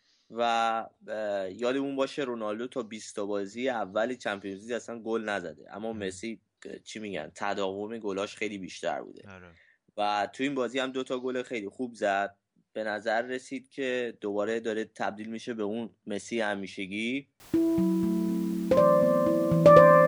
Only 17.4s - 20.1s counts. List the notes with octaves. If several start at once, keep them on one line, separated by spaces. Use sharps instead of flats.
E4
F#3
A3
C4
E4
C5
E3 D5
B3
E4
E3
D5
E3 C5